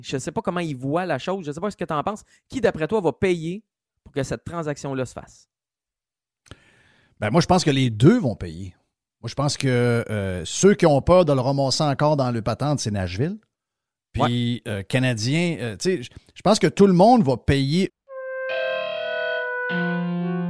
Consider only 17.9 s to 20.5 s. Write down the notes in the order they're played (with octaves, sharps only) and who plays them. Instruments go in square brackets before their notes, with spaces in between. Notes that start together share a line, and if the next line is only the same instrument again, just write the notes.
[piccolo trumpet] C5
[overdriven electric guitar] D#5 E5
[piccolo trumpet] B4
[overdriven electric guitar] F3
[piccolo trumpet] F#4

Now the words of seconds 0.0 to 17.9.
Je ne sais pas comment ils voient la chose. Je ne sais pas ce que tu en penses. Qui, d'après toi, va payer pour que cette transaction-là se fasse? Ben, moi, je pense que les deux vont payer. Moi, je pense que euh, ceux qui ont peur de le ramasser encore dans le patente, c'est Nashville. Puis, euh, Canadiens, euh, tu sais, je- je pense que tout le monde va payer